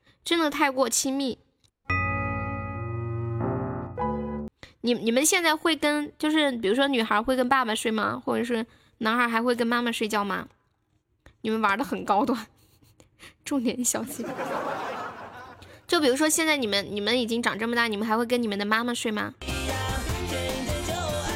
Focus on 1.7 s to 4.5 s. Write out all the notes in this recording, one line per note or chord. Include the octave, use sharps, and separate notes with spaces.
A1 F#2 C#4 D#6 B6 D#7
A#2
A#1 C3
D2 B4 G#5 B5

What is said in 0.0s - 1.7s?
真的太过亲密。